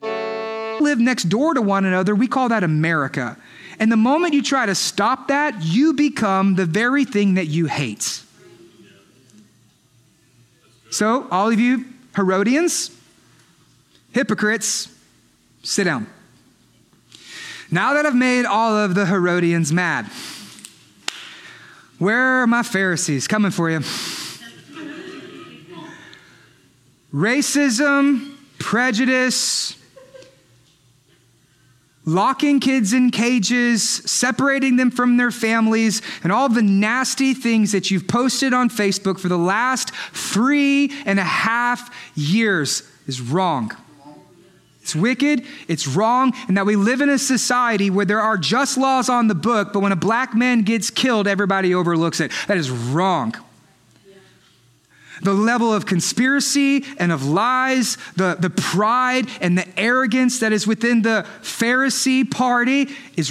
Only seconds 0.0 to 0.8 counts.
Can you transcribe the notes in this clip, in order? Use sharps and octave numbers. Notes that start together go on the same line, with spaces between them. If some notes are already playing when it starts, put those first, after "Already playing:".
C#3 F#3 A3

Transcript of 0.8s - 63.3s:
live next door to one another, we call that America. And the moment you try to stop that, you become the very thing that you hate. So, all of you Herodians, hypocrites, sit down. Now that I've made all of the Herodians mad, where are my Pharisees? Coming for you. Racism, prejudice, locking kids in cages, separating them from their families, and all the nasty things that you've posted on Facebook for the last three and a half years is wrong. It's wicked, it's wrong, and that we live in a society where there are just laws on the book, but when a black man gets killed, everybody overlooks it. That is wrong. The level of conspiracy and of lies, the, the pride and the arrogance that is within the Pharisee party is